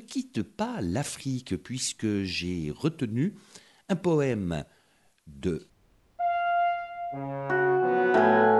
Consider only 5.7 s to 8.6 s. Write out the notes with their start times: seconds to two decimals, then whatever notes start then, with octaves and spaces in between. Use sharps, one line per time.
6.20 F5
7.13 C#3
7.50 F#4
7.82 F3 F#3 B3
8.14 A2 G#5